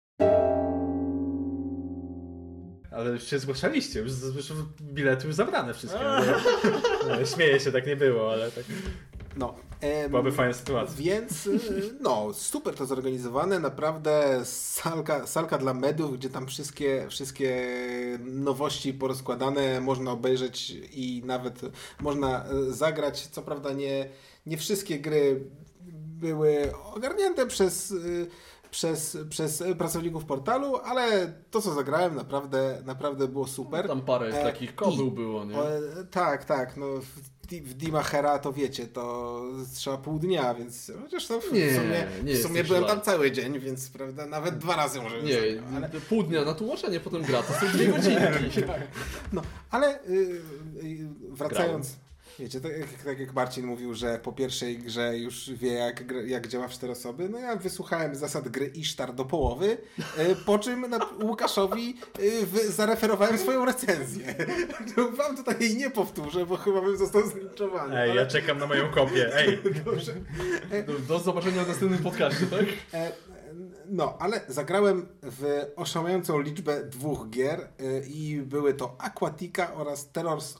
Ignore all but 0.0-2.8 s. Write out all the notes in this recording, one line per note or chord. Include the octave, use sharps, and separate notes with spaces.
F2 C#4 G4 A4 D#5 E5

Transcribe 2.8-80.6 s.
Ale już się zgłaszaliście, już, już bilety już zabrane wszystkie. No, śmieję się, tak nie było, ale tak No, em, byłaby fajna sytuacja. Więc y, no, super to zorganizowane, naprawdę salka, salka dla mediów, gdzie tam wszystkie, wszystkie nowości porozkładane, można obejrzeć i nawet można y, zagrać. Co prawda nie, nie wszystkie gry były ogarnięte przez, y, przez, przez pracowników portalu, ale to co zagrałem naprawdę, naprawdę było super. Tam parę E, takich kobył i- było, nie? o, e, tak, tak. No, w, Di- w Dimachera to wiecie, to trzeba pół dnia, więc chociaż to w Nie, sumie, nie w sumie byłem źle. tam cały dzień, więc prawda, nawet dwa razy może Nie, ale, pół dnia na tłumaczenie, potem gra, to są dwie godzinki. no, ale y, y, wracając, wiecie, tak, jak- tak jak Marcin mówił, że po pierwszej grze już wie jak, jak działa w cztery osoby, no ja wysłuchałem zasad gry Isztar do połowy, y, po czym na, Łukaszowi w, zareferowałem swoją recenzję. No, Wam tutaj jej nie powtórzę, bo chyba bym został zlinczowany. Ej, ale- ja czekam na moją kopię, ej. Do, do zobaczenia w następnym podcaście, tak? No, ale zagrałem w oszałamiającą liczbę dwóch gier y, i były to Aquatica oraz Terrors